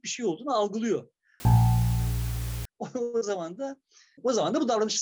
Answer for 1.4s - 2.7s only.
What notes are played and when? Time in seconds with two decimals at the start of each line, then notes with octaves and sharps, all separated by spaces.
1.45 A#1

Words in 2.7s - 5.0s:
O zaman da o zaman da bu davranışı